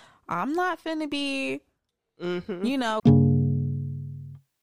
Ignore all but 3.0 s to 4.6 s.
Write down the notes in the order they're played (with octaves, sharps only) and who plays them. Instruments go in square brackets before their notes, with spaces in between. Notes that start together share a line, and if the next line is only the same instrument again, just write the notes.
[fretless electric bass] G2 C#3 A#3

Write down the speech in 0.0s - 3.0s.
I'm not finna be, you know,